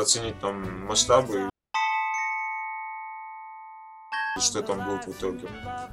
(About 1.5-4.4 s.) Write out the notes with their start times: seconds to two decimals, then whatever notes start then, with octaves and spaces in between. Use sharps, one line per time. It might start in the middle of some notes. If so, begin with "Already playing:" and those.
1.74 A5 C6 D#6 B6 C#7
2.14 A#6 C#7
4.12 A5 C#6 G6 G#6 A#6 G7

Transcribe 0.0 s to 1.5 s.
оценить там масштабы